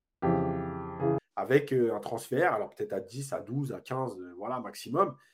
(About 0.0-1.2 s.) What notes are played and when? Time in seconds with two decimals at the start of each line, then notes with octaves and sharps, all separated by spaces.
0.22 F2 C#3 E3 G4
1.00 C#3 E3 G#4